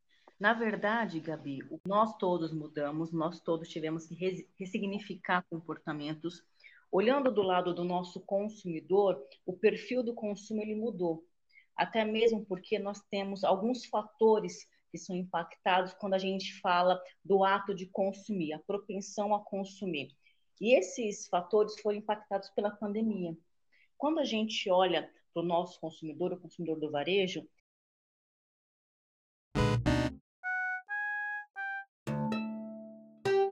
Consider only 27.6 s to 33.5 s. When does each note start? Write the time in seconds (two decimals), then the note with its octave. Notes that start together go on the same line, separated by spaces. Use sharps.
29.55 B1 A#2 D3 G#3 B4
29.86 D2 B2 C4 D4 D#4
30.44 F#5
30.90 G#5
31.57 G5
32.07 D2
32.32 E5
33.25 G4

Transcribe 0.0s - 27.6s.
Na verdade, Gabi, nós todos mudamos, nós todos tivemos que ressignificar comportamentos. Olhando do lado do nosso consumidor, o perfil do consumo ele mudou. Até mesmo porque nós temos alguns fatores que são impactados quando a gente fala do ato de consumir, a propensão a consumir. E esses fatores foram impactados pela pandemia. Quando a gente olha para o nosso consumidor, o consumidor do varejo,